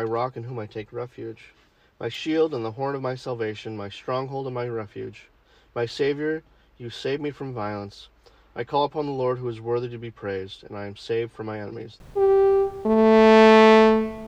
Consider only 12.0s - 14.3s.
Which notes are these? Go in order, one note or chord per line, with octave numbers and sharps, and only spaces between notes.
G4
A3